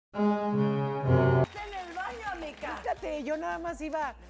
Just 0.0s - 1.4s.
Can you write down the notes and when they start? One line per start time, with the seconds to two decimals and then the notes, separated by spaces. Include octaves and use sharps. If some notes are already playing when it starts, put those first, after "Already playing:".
0.15 G#3
0.56 C#3
1.06 F#2 C3